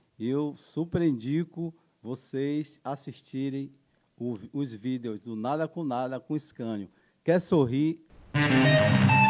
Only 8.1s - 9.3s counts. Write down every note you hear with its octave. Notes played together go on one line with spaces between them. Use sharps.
D3
C3
D#5
G#2
C2
A5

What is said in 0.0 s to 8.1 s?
Eu super indico vocês assistirem o- os vídeos do Nada com Nada com Scânio. Quer sorrir?